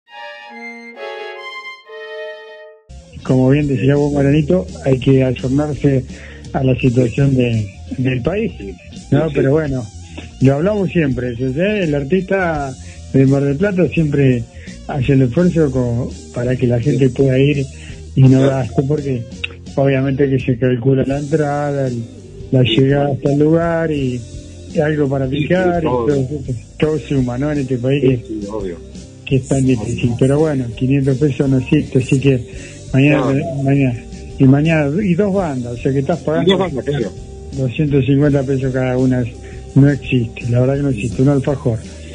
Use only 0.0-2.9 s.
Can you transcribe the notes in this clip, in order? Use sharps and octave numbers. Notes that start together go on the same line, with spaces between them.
D5 G#5 A#5
A#3 C7
F#4 G#4 A4 C#5 E5 G#5
C6
A4 D#5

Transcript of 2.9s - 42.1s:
como bien decía vos, Maranito, hay que ayornarse a la situación de, del país. No, Sí, sí. pero bueno, lo hablamos siempre. ¿eh? El artista de Mar del Plata siempre hace el esfuerzo como para que la gente pueda ir y no gaste, porque obviamente que se calcula la entrada, la llegada hasta el lugar y, y algo para Sí, sí, picar, y todo. todo, todo suma, ¿no? En este país que Sí, sí, obvio. que es tan difícil. Pero bueno, 500 pesos no existe, así que mañana, No. mañana y mañana y dos bandas, o sea que estás pagando dos bandas, claro. 250 pesos cada una, no existe, la verdad que no existe, un alfajor.